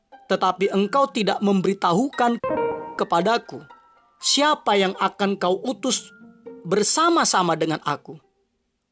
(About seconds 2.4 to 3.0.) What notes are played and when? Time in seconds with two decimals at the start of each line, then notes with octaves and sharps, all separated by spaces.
2.44 C5
2.50 D#4
2.57 A#4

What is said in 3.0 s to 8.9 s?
kepadaku siapa yang akan kau utus bersama-sama dengan aku.